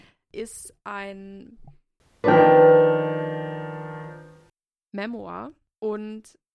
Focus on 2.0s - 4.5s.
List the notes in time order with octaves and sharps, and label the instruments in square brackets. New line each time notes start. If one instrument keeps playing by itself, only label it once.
[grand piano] D#3 F3 D4 [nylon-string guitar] B4 G5